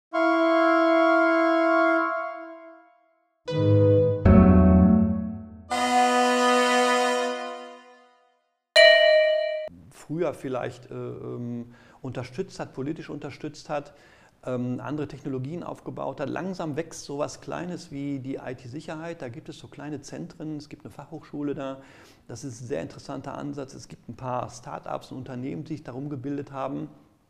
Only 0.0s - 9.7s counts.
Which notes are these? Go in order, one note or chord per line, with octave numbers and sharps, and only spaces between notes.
E4 F5 C6 C#6
G#2 D#3 B4
E2 G2 F#3 A3
B3 F4 B4 D#5 F#5
D#5 E5 D7 F#7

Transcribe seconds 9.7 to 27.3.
früher vielleicht äh, ähm, unterstützt hat, politisch unterstützt hat, ähm, andere Technologien aufgebaut hat. Langsam wächst so was Kleines wie die IT-Sicherheit. Da gibt es so kleine Zentren, es gibt eine Fachhochschule da. Das ist ein sehr interessanter Ansatz. Es gibt ein paar Start-ups und Unternehmen, die sich darum gebildet haben.